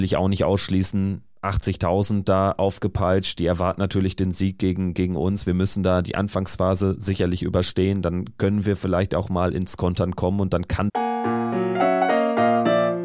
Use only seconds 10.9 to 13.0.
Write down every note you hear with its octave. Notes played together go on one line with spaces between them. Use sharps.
A#3 F#5 G#5
A#2
F#3
F5
C#4 E5 F#5
F#5
A#3 D#5 F5
A#2 D#5 F5
F3 D5 E5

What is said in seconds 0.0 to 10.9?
ich auch nicht ausschließen. 80.000 da aufgepeitscht. Die erwarten natürlich den Sieg gegen, gegen uns. Wir müssen da die Anfangsphase sicherlich überstehen. Dann können wir vielleicht auch mal ins Kontern kommen und dann kann